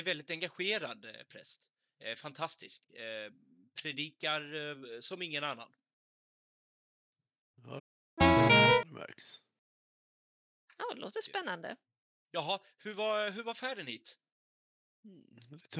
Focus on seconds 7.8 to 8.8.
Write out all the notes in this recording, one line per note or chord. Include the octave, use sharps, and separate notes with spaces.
F2 C#4 E4
A#2 C#3
G#3 A#4
B4